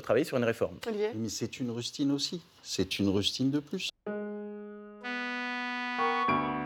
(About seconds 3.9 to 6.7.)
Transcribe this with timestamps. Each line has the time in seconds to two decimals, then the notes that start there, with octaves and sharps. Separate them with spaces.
4.06 G#3
5.03 B3
5.98 A#4 G5 C#6
6.28 D2 B3 D7